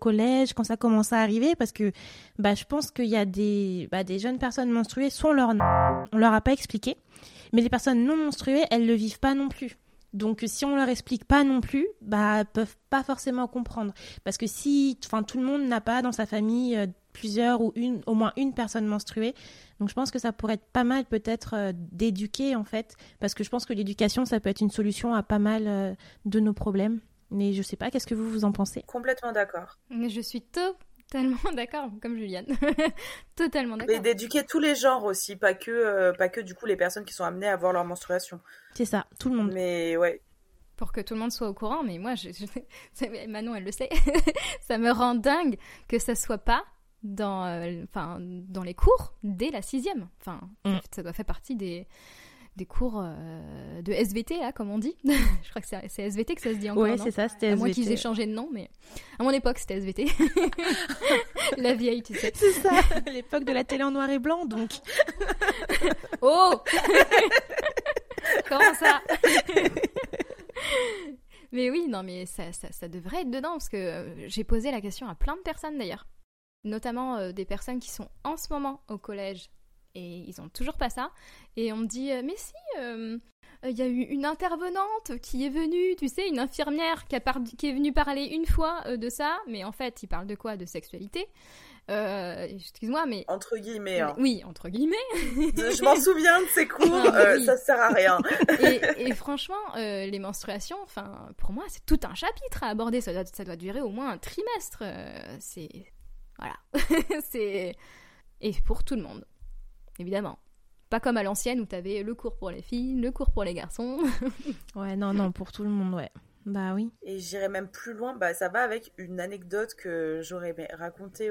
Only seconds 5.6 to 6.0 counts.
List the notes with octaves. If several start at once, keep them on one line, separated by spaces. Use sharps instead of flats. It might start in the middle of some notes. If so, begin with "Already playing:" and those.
Already playing: F2 C3 F3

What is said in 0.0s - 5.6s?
collège quand ça commence à arriver, parce que bah je pense qu'il y a des bah, des jeunes personnes menstruées, soit on leur